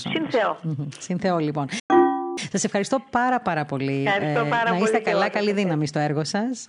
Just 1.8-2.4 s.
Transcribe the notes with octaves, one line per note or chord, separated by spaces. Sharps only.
C#4 F4 D6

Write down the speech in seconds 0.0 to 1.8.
Συνθεό. Συνθεό, λοιπόν.